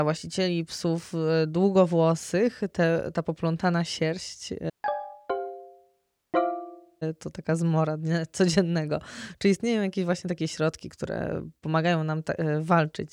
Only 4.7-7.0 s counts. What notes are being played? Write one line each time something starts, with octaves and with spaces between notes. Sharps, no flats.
D5 G5 G#5
G4 C5 F5
E4 F4 C5 E5 F5 D6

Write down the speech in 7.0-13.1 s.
to taka zmora dnia codziennego. Czy istnieją jakieś właśnie takie środki, które pomagają nam ta, walczyć